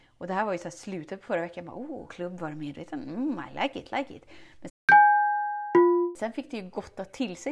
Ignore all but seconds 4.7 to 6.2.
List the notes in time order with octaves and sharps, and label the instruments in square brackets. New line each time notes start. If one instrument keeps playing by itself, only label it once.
[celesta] G#5 G6
F4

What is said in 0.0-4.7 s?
Och det här var ju så slutet på förra veckan. Bara, oh, klubb var medveten. Mm, I like it, like it. Men